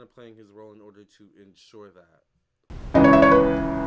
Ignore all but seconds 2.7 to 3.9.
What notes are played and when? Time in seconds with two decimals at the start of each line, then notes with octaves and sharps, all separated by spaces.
2.94 C#2 C#3 E3 D#5
3.04 C#5
3.13 E5
3.22 C#5
3.31 B4